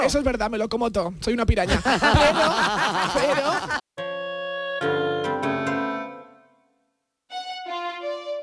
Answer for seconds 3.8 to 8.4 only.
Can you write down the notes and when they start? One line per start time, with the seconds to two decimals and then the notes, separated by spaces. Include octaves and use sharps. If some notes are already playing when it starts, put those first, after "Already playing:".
3.98 F3 C#5
4.81 G2 D3 F3 F4
5.24 G3 C4
5.43 F#2 C#3 A3
5.66 B3 C5 F5
7.31 F#5
7.66 F4
8.03 D5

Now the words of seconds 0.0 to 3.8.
Eso es verdad, me lo como todo. Soy una piraña. Pero, pero,